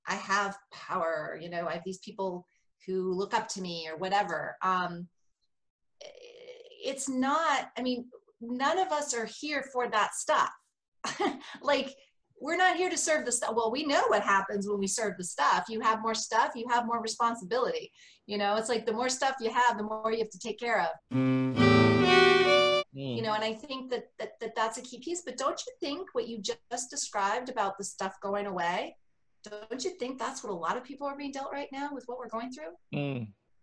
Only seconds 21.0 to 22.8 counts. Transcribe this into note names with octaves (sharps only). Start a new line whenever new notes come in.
C3
E2 A2 G4
F#4 G4
D5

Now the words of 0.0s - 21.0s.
I have power, you know, I have these people who look up to me or whatever. Um, it's not, I mean, none of us are here for that stuff. like, we're not here to serve the stuff. Well, we know what happens when we serve the stuff. You have more stuff, you have more responsibility. You know, it's like the more stuff you have, the more you have to take care of.